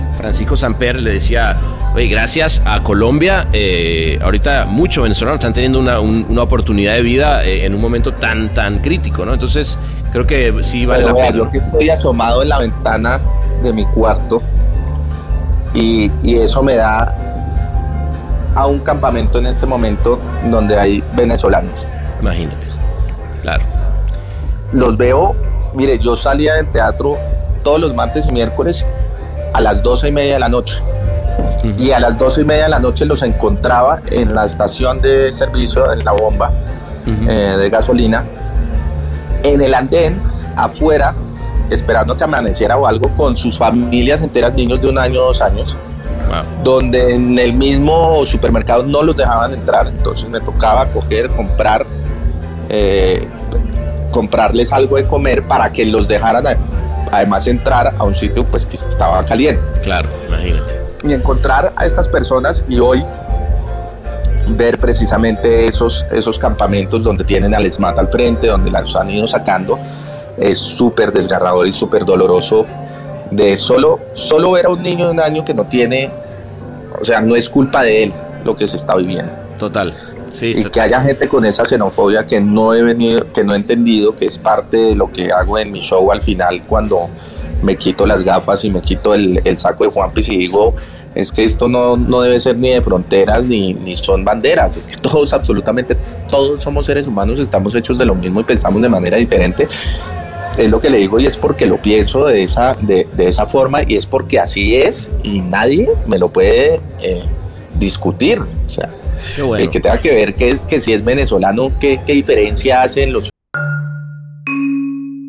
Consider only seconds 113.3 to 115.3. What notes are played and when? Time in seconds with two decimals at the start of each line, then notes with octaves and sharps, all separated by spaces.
113.54 D3
114.47 C#4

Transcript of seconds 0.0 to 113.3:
Francisco Samper, le decía, oye, gracias a Colombia, eh, ahorita muchos venezolanos están teniendo una, un- una oportunidad de vida eh, en un momento tan, tan crítico, ¿no? Entonces, creo que sí vale Pero la pena. yo que estoy asomado en la ventana de mi cuarto y, y eso me da a un campamento en este momento donde hay venezolanos. Imagínate. Claro. Los veo, mire, yo salía del teatro todos los martes y miércoles a las doce y media de la noche. Y a las doce y media de la noche los encontraba en la estación de servicio de la bomba eh, de gasolina, en el andén, afuera, esperando que amaneciera o algo, con sus familias enteras, niños de un año, dos años, Wow. donde en el mismo supermercado no los dejaban entrar, entonces me tocaba coger, comprar, eh, comprarles algo de comer para que los dejaran a- además entrar a un sitio pues que estaba caliente Claro, imagínate. Y encontrar a estas personas y hoy ver precisamente esos, esos campamentos donde tienen al SMAT al frente, donde los han ido sacando, es súper desgarrador y súper doloroso de solo, solo ver a un niño de un año que no tiene, o sea, no es culpa de él lo que se está viviendo. Total. Sí, Y que haya gente con esa xenofobia que no he venido, que no he entendido, que es parte de lo que hago en mi show al final cuando me quito las gafas y me quito el, el saco de Juanpis y digo, es que esto no, no debe ser ni de fronteras ni, ni son banderas, es que todos, absolutamente todos somos seres humanos, estamos hechos de lo mismo y pensamos de manera diferente. Es lo que le digo y es porque lo pienso de esa, de, de esa forma y es porque así es y nadie me lo puede eh, discutir. O sea, bueno. el que tenga que ver que, que si es venezolano, ¿qué, qué diferencia hacen los